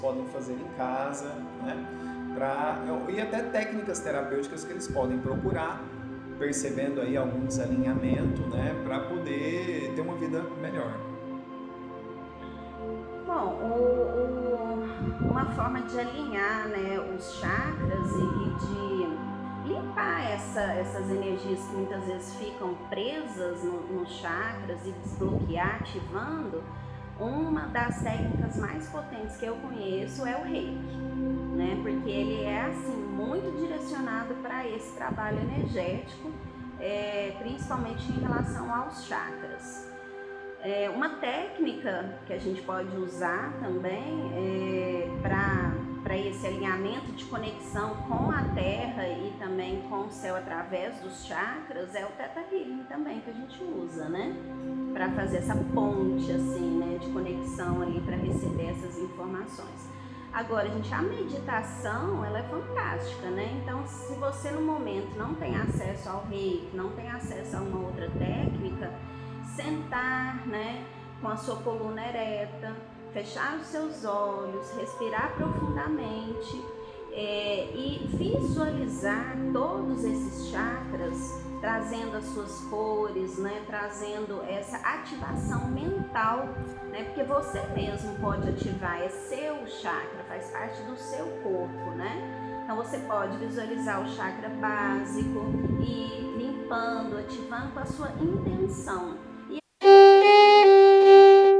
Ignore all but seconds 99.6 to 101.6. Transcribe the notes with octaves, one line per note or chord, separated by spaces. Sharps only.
G4
G#4
G4
G4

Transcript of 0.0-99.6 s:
podem fazer em casa, né? Pra, e até técnicas terapêuticas que eles podem procurar, percebendo aí algum desalinhamento, né? Para poder ter uma vida melhor. Bom, o, o, uma forma de alinhar né, os chakras e de limpar essa, essas energias que muitas vezes ficam presas nos no chakras e desbloquear, ativando, uma das técnicas mais potentes que eu conheço é o reiki, né? Porque ele é assim muito direcionado para esse trabalho energético, é, principalmente em relação aos chakras. É, uma técnica que a gente pode usar também é, para esse alinhamento de conexão com a Terra e também com o céu através dos chakras é o Theta Healing também que a gente usa, né? Para fazer essa ponte assim, né, de conexão ali para receber essas informações. Agora, gente, a meditação, ela é fantástica, né? Então, se você no momento não tem acesso ao reiki, não tem acesso a uma outra técnica, sentar, né, com a sua coluna ereta, fechar os seus olhos, respirar profundamente é, e visualizar todos esses chakras trazendo as suas cores, né, trazendo essa ativação mental, né, porque você mesmo pode ativar, é seu chakra, faz parte do seu corpo, né? Então você pode visualizar o chakra básico e limpando, ativando com a sua intenção e